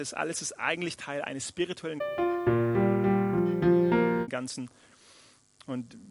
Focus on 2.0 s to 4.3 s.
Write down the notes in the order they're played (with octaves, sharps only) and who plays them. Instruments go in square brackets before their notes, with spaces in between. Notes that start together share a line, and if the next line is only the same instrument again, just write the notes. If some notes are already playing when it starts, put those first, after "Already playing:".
Already playing: [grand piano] D5
F4
A#2
G3
G3
F3
F3
A#3